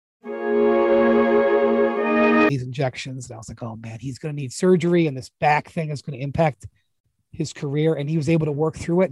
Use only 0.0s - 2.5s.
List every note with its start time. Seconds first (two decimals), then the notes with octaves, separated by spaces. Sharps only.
0.25 A#3 F4 G#4 C#5
2.02 A#3 D#4 G#4 D#5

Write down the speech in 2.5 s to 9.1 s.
these injections. And I was like, oh man, he's gonna need surgery, and this back thing is gonna impact his career. And he was able to work through it.